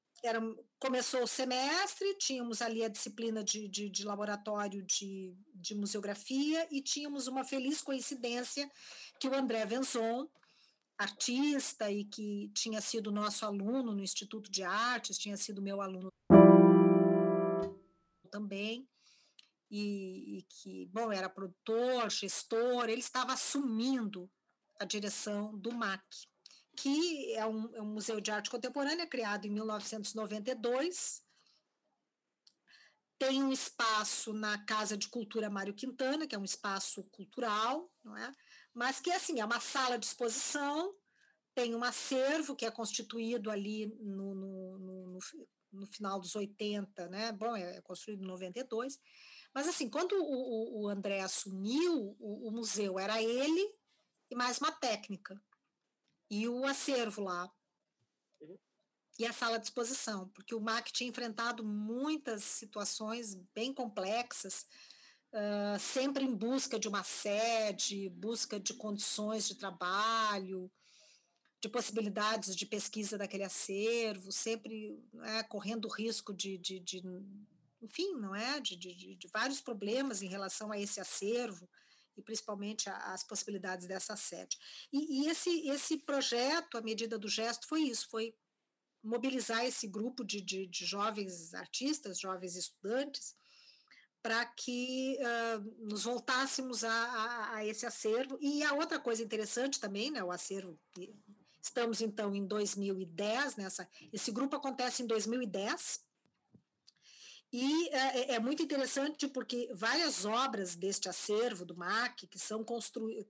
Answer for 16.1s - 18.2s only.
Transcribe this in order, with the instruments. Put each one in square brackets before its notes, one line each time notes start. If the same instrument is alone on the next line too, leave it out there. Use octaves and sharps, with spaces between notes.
[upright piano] F3 G3 E4 D5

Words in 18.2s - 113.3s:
também, e, e que, bom, era produtor, gestor, ele estava assumindo a direção do MAC, que é um, é um museu de arte contemporânea criado em 1992, tem um espaço na Casa de Cultura Mário Quintana, que é um espaço cultural, não é? mas que assim, é uma sala de exposição, tem um acervo que é constituído ali no, no, no, no final dos 80, né? bom, é construído em 92, mas assim, quando o, o André assumiu o, o museu, era ele e mais uma técnica, e o acervo lá, e a sala de exposição, porque o MAC tinha enfrentado muitas situações bem complexas, uh, sempre em busca de uma sede, busca de condições de trabalho, de possibilidades de pesquisa daquele acervo, sempre né, correndo o risco de, de, de, enfim, não é, de, de, de, vários problemas em relação a esse acervo e principalmente as possibilidades dessa sede. E, e esse esse projeto, a medida do gesto, foi isso, foi mobilizar esse grupo de, de, de jovens artistas, jovens estudantes, para que uh, nos voltássemos a, a, a, esse acervo. E a outra coisa interessante também, né, o acervo, estamos então em 2010, nessa, esse grupo acontece em 2010, e uh, é muito interessante porque várias obras deste acervo do MAC, que são construídas,